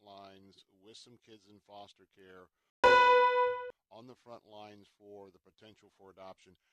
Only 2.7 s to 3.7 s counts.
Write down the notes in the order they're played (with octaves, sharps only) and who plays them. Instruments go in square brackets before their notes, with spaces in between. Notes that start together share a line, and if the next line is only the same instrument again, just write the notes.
[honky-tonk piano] B4